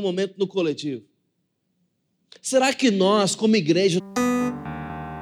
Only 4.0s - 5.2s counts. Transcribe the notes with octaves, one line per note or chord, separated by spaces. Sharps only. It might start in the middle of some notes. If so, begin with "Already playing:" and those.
Already playing: G3
D#2 B3
D3
D#2
D#2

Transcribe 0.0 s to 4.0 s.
momento no coletivo. Será que nós, como igreja,